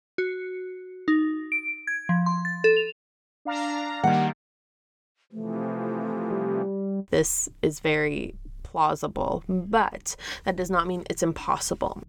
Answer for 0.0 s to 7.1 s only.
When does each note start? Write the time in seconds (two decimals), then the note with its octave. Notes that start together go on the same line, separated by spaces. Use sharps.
0.18 F#4
1.08 D#4
1.52 D7
1.87 G#6
2.09 F3
2.26 C6
2.45 A6
2.64 A4
2.77 F7
3.45 D4 F5 A#5
4.03 D#3 G3 A#3 G4 F#5
5.32 C3 E3 F3 A3
6.31 G3